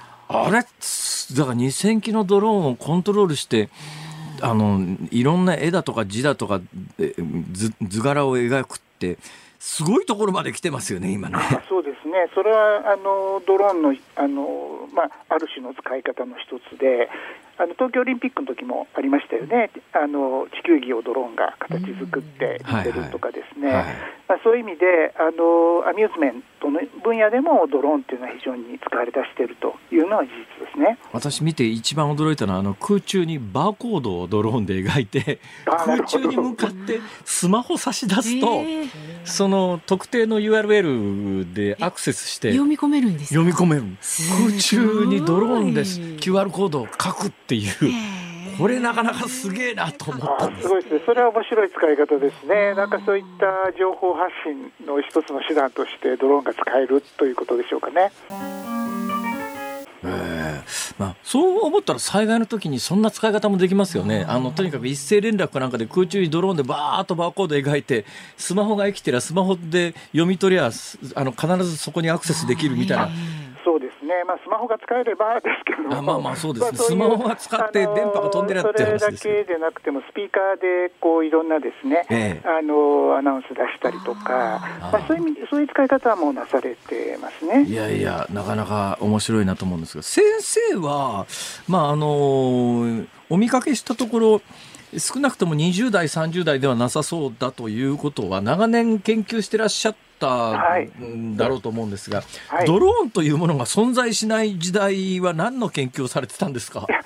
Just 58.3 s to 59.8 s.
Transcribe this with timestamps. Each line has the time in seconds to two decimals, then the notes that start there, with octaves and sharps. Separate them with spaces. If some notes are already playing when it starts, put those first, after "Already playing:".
Already playing: G3
58.40 C#4
58.63 A#3
58.86 G3
59.09 A#3 D5
59.24 A#4
59.32 C#4
59.40 A4
59.55 C#4 G#4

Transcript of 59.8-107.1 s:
えーまあ、そう思ったら災害の時にそんな使い方もできますよね。あのとにかく一斉連絡かなんかで空中にドローンでバーっとバーコード描いてスマホが生きてりゃスマホで読み取りゃあの必ずそこにアクセスできるみたいな。ね、まあ、スマホが使えればですけどあまあまあそうですね、スマホが使って電波が飛んでるって話ですそれだけでなくても、スピーカーでこういろんなですね、ええ、あのアナウンス出したりとか、あまあ、そういう意味そういう使い方はもうなされてますね。いやいや、なかなか面白いなと思うんですが、先生は、まああのお見かけしたところ、少なくとも20代、30代ではなさそうだということは、長年研究してらっしゃったんだろうと思うんですが、はい、ドローンというものが存在しない時代は何の研究をされてたんですか？